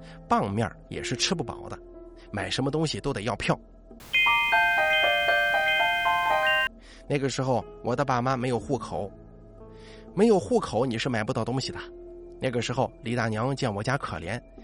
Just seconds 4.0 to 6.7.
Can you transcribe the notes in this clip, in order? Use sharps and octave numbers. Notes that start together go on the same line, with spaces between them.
C7 D#7 G7
A#5 D6
F5 A5 G6
D#5 G5
C7 D#7 G7
D5 F5
D5 F5 G6
D#5 G5
C7 D#7 G7
F5 A5
F5 A5 C6
A5
D#5 G5
G6 A#6 F7